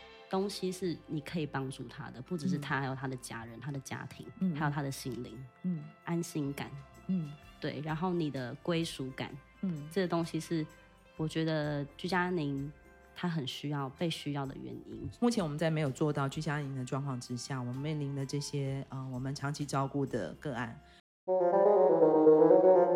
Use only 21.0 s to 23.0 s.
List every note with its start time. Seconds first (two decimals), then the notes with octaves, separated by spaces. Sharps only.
21.28 F#3
21.41 F3
21.53 G3
21.65 G#3
21.77 F#3
21.89 E3
22.02 D#3
22.14 D#3
22.26 D#3
22.39 E3
22.51 F#3
22.63 F#3
22.76 F3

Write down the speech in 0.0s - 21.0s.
东西是你可以帮助他的，不只是他，还有他的家人、他的家庭，嗯、还有他的心灵，嗯，安心感，嗯，对，然后你的归属感，嗯，这个东西是我觉得居家宁他很需要被需要的原因。目前我们在没有做到居家安宁的状况之下，我们面临的这些啊、呃，我们长期照顾的个案。